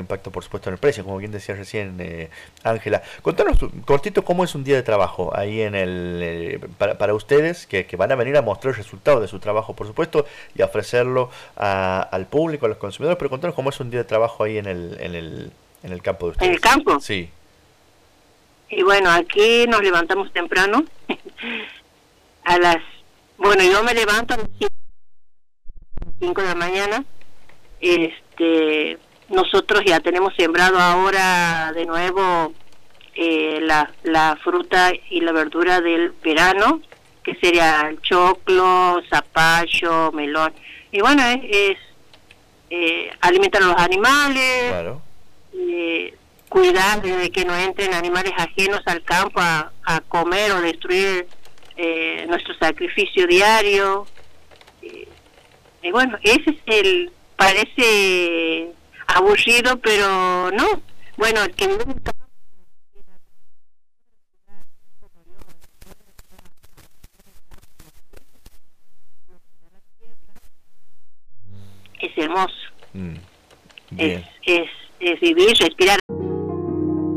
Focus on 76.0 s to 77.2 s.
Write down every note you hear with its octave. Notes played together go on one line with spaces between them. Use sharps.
F#2 D#3 A#4
F#4
G#4
F4
F#2 D#3 D#4
D#4
F4
D#4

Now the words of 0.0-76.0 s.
impacto, por supuesto, en el precio, como bien decía recién eh, Ángela. Contanos cortito cómo es un día de trabajo ahí en el eh, para, para, ustedes que, que, van a venir a mostrar el resultado de su trabajo, por supuesto, y ofrecerlo al público, a los consumidores, pero contanos cómo es un día de trabajo ahí en el, en el, en el campo de ustedes. ¿En el campo? Sí. Y bueno, aquí nos levantamos temprano. a las. Bueno, yo me levanto a las 5 de la mañana. Este. Nosotros ya tenemos sembrado ahora de nuevo eh, la, la fruta y la verdura del verano, que sería el choclo, zapallo, melón. Y bueno, es, eh, alimentar a los animales, claro. eh, cuidar de que no entren animales ajenos al campo a, comer o destruir eh, nuestro sacrificio diario. y bueno, ese es el, parece aburrido, pero no. Bueno, el que es hermoso. Mm, es, es es vivir, respirar